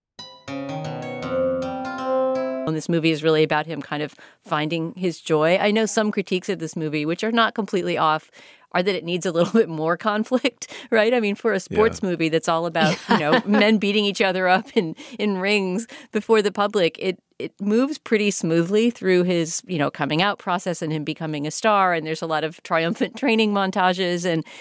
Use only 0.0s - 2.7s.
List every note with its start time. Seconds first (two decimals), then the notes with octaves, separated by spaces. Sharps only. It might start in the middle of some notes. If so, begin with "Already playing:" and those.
0.19 B5
0.48 C#3
0.69 D#3
0.84 B2
1.02 C#5
1.22 F2
1.62 G3
1.85 F4
1.98 C4
2.35 E4